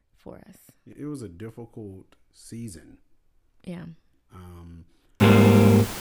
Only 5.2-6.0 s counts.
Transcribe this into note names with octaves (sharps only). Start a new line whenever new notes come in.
G#2 G3 A#3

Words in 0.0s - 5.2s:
For us. It was a difficult season. Yeah. Um,